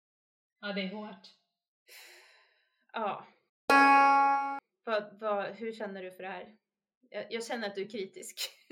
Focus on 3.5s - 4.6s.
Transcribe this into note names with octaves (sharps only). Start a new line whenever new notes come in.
C#4